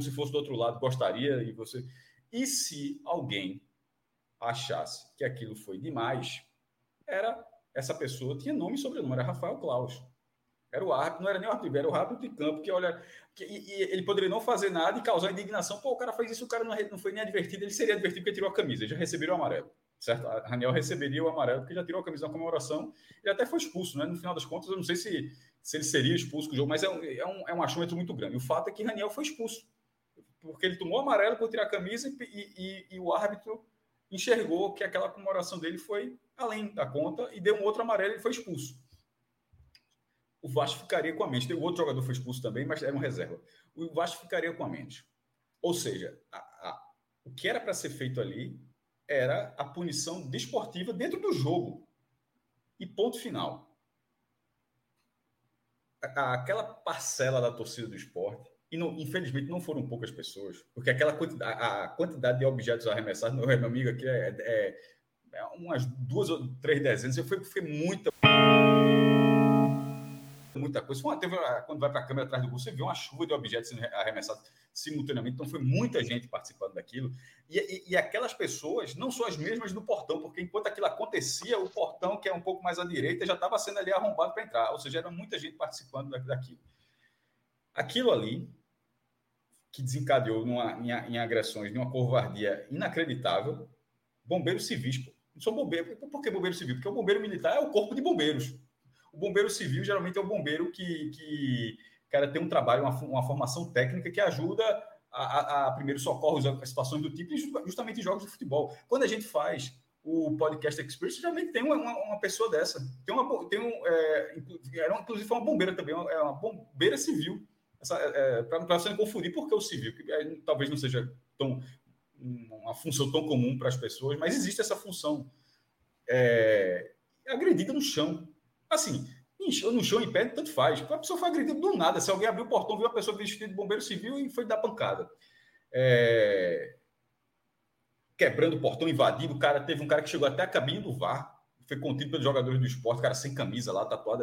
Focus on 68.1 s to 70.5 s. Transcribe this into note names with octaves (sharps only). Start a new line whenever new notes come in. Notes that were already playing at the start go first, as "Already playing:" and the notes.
C#3 A3 D#5 F5